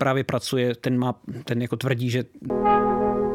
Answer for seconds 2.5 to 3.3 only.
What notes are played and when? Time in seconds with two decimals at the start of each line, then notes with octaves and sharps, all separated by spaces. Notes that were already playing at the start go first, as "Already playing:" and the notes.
Already playing: B2 G#3
2.62 G#4